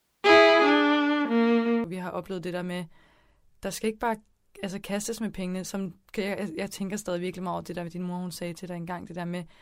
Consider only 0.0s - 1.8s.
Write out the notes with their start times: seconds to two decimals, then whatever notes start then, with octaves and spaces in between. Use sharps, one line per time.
0.24 E4 G#4
0.64 D4
1.28 A#3